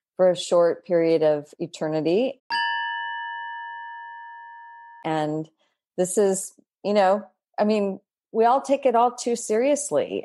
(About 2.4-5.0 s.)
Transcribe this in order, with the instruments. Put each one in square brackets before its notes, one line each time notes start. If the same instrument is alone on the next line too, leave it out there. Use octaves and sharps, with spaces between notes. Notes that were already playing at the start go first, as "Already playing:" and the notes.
[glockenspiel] A#5 G#6 A6 F#7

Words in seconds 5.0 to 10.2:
And this is, you know, I mean, we all take it all too seriously.